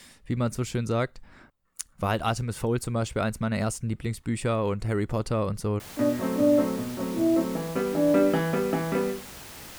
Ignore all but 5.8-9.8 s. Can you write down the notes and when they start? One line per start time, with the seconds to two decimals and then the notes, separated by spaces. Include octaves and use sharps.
5.99 B2 D4
6.19 F#3 A3 C4
6.38 B2 D4
6.58 F#3 A3 C4
6.78 B2
6.97 F#3 A3 C4
7.17 B2 E4
7.36 F#3 A3 C4
7.55 E3
7.75 G3 B3
7.94 E3 D4
8.14 G3 B3
8.33 E3
8.53 G3 B3
8.73 E3
8.92 G3 B3